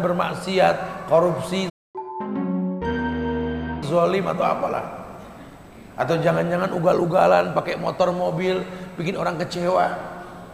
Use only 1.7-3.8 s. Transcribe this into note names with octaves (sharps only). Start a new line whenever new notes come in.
F#4 A5
G#3 C4
F#3 C#4
D#2 B3 A#4 A#5 G6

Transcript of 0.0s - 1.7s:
bermaksiat, korupsi,